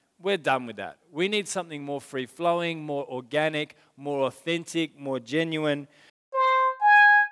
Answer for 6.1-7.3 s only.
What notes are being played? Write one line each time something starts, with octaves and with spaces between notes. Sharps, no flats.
C5
G#5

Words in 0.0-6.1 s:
we're done with that. We need something more free flowing, more organic, more authentic, more genuine.